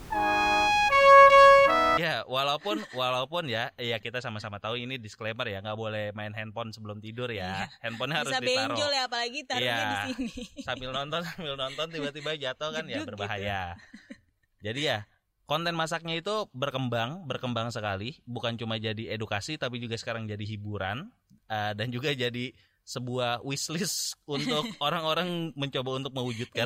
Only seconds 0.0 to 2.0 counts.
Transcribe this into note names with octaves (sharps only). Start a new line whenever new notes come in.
G#3 D#4 F#4 G#5
C#5
C#5
B3 D#4 E5